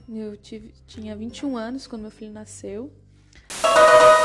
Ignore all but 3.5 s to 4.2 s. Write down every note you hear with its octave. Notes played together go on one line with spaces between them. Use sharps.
C#5 E5
B4 D#5
B4 D#5
B4 D#5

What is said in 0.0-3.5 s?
eu tive, tinha 21 anos quando meu filho nasceu.